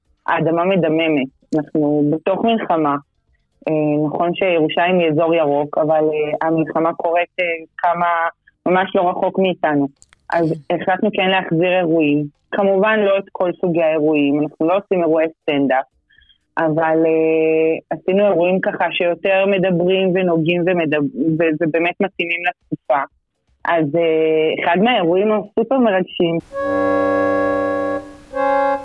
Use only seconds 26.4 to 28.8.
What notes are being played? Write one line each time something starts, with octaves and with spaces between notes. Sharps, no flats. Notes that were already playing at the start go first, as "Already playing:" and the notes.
G2 C#5
C#4 C5 C#5